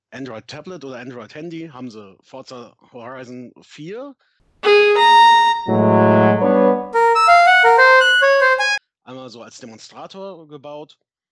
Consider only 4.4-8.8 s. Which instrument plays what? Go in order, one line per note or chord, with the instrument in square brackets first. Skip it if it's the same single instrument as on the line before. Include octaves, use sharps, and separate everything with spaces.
[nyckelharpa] G#4
A#5
[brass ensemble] A2 E3 F#3 G#3 F#4
G3 B3 D4 B4 C#5
[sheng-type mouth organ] A#4
E6
F5
F#5
A#4
C5
F#6
C#5
C5
G#5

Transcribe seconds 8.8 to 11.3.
einmal so als Demonstrator gebaut